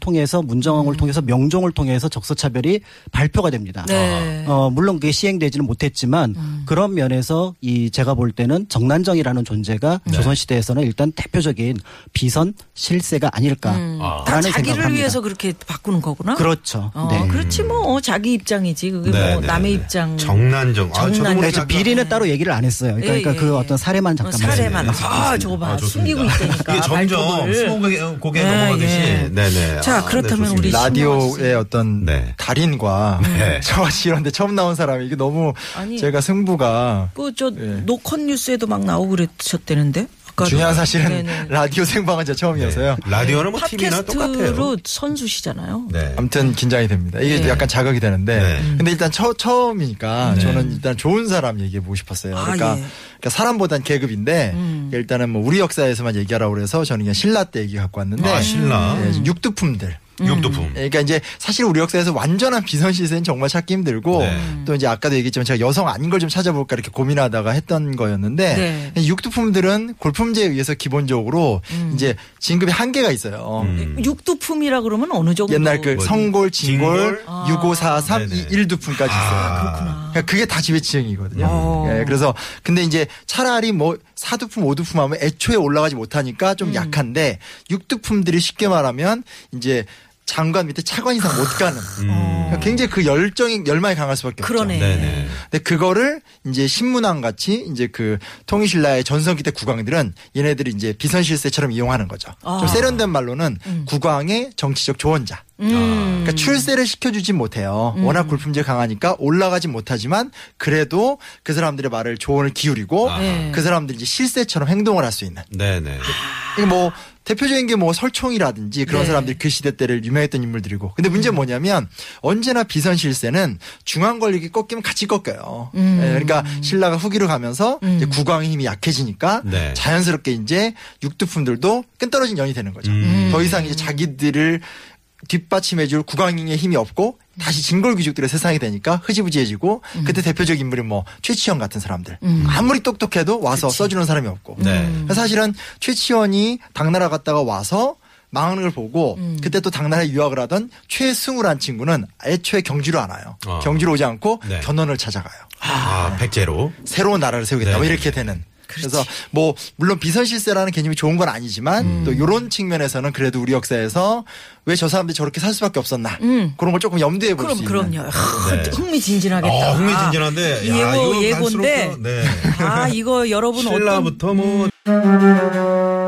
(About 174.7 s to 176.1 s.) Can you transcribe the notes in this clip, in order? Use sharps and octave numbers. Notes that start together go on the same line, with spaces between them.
G#3
G3
G3
F#3
F#3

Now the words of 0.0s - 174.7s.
통해서 문정왕을 통해서 명종을 통해서 적서차별이 발표가 됩니다. 네. 어, 물론 그게 시행되지는 못했지만 그런 면에서 이 제가 볼 때는 정난정이라는 존재가 네. 조선시대에서는 일단 대표적인 비선 실세가 아닐까라는 아. 다 생각을 자기를 합니다. 위해서 그렇게 바꾸는 거구나. 그렇죠. 어, 네. 그렇지 뭐 자기 입장이지 그게 네, 뭐 네, 남의 네. 입장. 정난정. 아, 저도 정난정. 네, 저 약간- 비리는 따로 얘기를 안 했어요. 그러니까, 예, 그러니까 예, 그 예. 어떤 사례만 잠깐 어, 사례만 말씀드리겠습니다. 아 저거 봐 아, 좋습니다. 숨기고 있다니까. 이게 점점 발톱을. 스무고개 네, 넘어가듯이. 예. 네네. 자, 아, 그렇다면 네, 우리 좋습니다. 라디오의 어떤 네. 달인과 네. 저와 씨 이런데 처음 나온 사람이 이게 너무 아니. 제가 승부가 그저 예. 노컷 뉴스에도 막 나오고 그랬었대는데. 아까 중요한 사실은 네네. 라디오 생방은 제 처음이어서요. 네. 라디오는 뭐 TV나 똑같아요. 팟캐스트로 선수시잖아요. 네. 아무튼 긴장이 됩니다. 이게 네. 약간 자극이 되는데. 네. 근데 일단 처, 처음이니까 네. 저는 일단 좋은 사람 얘기해 보고 싶었어요. 아, 그러니까, 예. 그러니까 사람보단 계급인데 음. 일단은 뭐 우리 역사에서만 얘기하라고 그래서 저는 그냥 신라 때 얘기 갖고 왔는데. 아, 신라. 네, 육두품들. 육두품. 그러니까 이제 사실 우리 역사에서 완전한 비선 시세는 정말 찾기 힘들고 네. 또 이제 아까도 얘기했지만 제가 여성 아닌 걸좀 찾아볼까 이렇게 고민하다가 했던 거였는데 네. 육두품들은 골품제에 의해서 기본적으로 음. 이제 진급이 한계가 있어요. 음. 육두품이라 그러면 어느 정도? 옛날 그 뭐지? 성골, 진골? 아. 6543, 네네. 1두품까지 있어요. 아, 그렇구나. 그러니까 그게 다 지배지형이거든요. 어. 예, 그래서 근데 이제 차라리 뭐 사두품, 오두품 하면 애초에 올라가지 못하니까 음. 좀 약한데 육두품들이 쉽게 말하면 이제 장관 밑에 차관 이상 못 가는 음. 그러니까 굉장히 그 열정이 열망이 강할 수밖에 없죠. 그러네. 네네. 근데 그거를 이제 신문왕 같이 이제 그 통일신라의 전성기 때 국왕들은 얘네들이 이제 비선실세처럼 이용하는 거죠. 좀 세련된 말로는 국왕의 정치적 조언자. 그러니까 출세를 시켜주진 못해요. 워낙 골품질 강하니까 올라가진 못하지만 그래도 그 사람들의 말을 조언을 기울이고 네. 그 사람들이 이제 실세처럼 행동을 할수 있는. 네네. 이게 뭐 대표적인 게뭐 설총이라든지 그런 네. 사람들이 그 시대 때를 유명했던 인물들이고. 근데 문제는 뭐냐면 언제나 비선 실세는 중앙 권력이 꺾이면 같이 꺾여요. 음. 예, 그러니까 신라가 후기로 가면서 이제 국왕의 힘이 약해지니까 네. 자연스럽게 이제 육두품들도 끈떨어진 연이 되는 거죠. 음. 더 이상 이제 자기들을 뒷받침해줄 국왕의 힘이 없고 다시 진골 귀족들의 세상이 되니까 흐지부지해지고 음. 그때 대표적 인물이 뭐 최치원 같은 사람들 아무리 똑똑해도 와서 써주는 사람이 없고 네. 그래서 사실은 최치원이 당나라 갔다가 와서 망하는 걸 보고 음. 그때 또 당나라에 유학을 하던 최승우란 친구는 애초에 경주로 안 와요. 어. 경주로 오지 않고 네. 견훤을 찾아가요. 아, 백제로. 새로운 나라를 세우겠다. 네. 뭐 이렇게 되는. 그래서 뭐 물론 비선실세라는 개념이 좋은 건 아니지만 음. 또 이런 측면에서는 그래도 우리 역사에서 왜저 사람들이 저렇게 살 수밖에 없었나 그런 걸 조금 염두에 볼수 그럼 있는. 그럼요. 하, 네. 흥미진진하겠다. 어, 흥미진진한데. 아, 야, 예고 예고인데. 네. 아 이거 여러분 어떤 신라부터 뭐